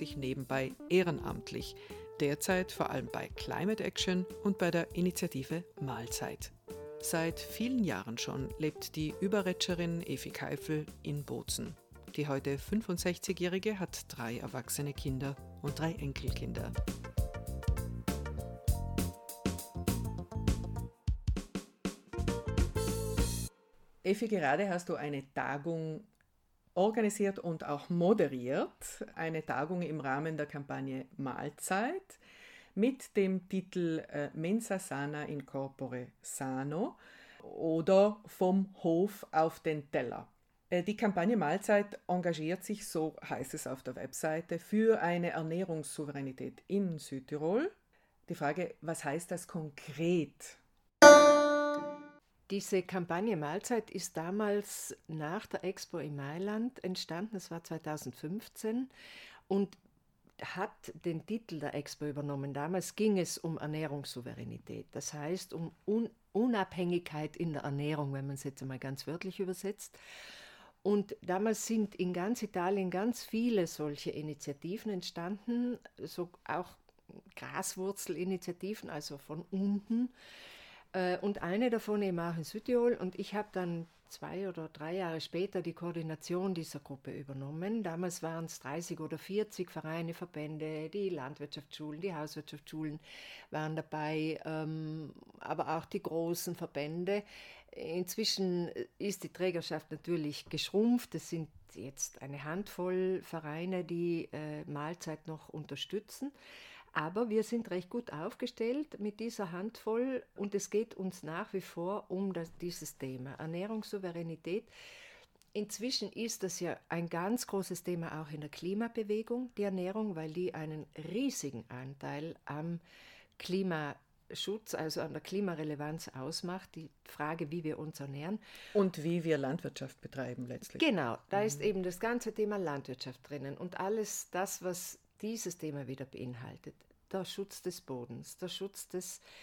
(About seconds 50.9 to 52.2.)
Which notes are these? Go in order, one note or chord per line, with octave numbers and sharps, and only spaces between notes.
D4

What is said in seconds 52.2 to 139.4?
Diese Kampagne Mahlzeit ist damals nach der Expo in Mailand entstanden, das war 2015, und hat den Titel der Expo übernommen. Damals ging es um Ernährungssouveränität, das heißt um Un Unabhängigkeit in der Ernährung, wenn man es jetzt einmal ganz wörtlich übersetzt. Und damals sind in ganz Italien ganz viele solche Initiativen entstanden, so auch Graswurzelinitiativen, also von unten. Äh, und eine davon eben auch in Südtirol. Und ich habe dann zwei oder drei Jahre später die Koordination dieser Gruppe übernommen. Damals waren es 30 oder 40 Vereine, Verbände, die Landwirtschaftsschulen, die Hauswirtschaftsschulen waren dabei, ähm, aber auch die großen Verbände. Inzwischen ist die Trägerschaft natürlich geschrumpft. Es sind jetzt eine Handvoll Vereine, die äh, Mahlzeit noch unterstützen. Aber wir sind recht gut aufgestellt mit dieser Handvoll und es geht uns nach wie vor um das, dieses Thema Ernährungssouveränität. Inzwischen ist das ja ein ganz großes Thema auch in der Klimabewegung, die Ernährung, weil die einen riesigen Anteil am Klimaschutz, also an der Klimarelevanz ausmacht, die Frage, wie wir uns ernähren. Und wie wir Landwirtschaft betreiben letztlich. Genau, da mhm. ist eben das ganze Thema Landwirtschaft drinnen und alles das, was dieses Thema wieder beinhaltet. Der Schutz des Bodens, der Schutz des,